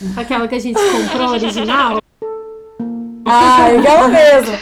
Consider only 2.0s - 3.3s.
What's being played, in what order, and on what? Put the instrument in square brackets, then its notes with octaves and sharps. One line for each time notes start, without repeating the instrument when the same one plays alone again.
[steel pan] A4
A#3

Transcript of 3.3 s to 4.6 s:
Ah, aquela mesmo.